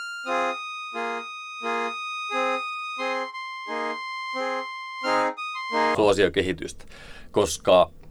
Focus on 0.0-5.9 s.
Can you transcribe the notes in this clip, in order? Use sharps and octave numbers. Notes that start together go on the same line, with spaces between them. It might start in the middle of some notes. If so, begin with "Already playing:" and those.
Already playing: F6
C4 F4 G#4 D#6
A#3 F4 G#4
A#3 F4 G#4
C4 G#4
C4 G#4 C6
C6
A#3 D#4 G#4
C4 G#4
C4 D#4 G#4 F6
D#6
C6
A#3 D#4 G#4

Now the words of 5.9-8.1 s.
suosiokehitystä, koska